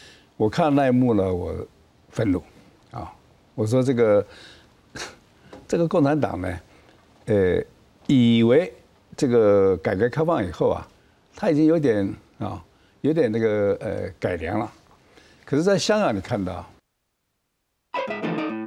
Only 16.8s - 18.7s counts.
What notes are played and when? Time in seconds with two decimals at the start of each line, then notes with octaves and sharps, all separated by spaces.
17.94 C5 C#5 E5 A5 B5
18.07 G#2 E5
18.22 D3 E3 F3 A3 D#4 A4
18.38 D#4 A4 D5
18.49 A2